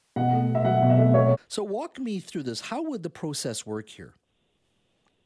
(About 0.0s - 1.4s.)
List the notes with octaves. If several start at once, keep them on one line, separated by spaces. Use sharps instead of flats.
B2 F#5
A3
B2
E5
F#3 F#5
B2
E5
A3
B2 C#5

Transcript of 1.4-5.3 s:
So, walk me through this. How would the process work here?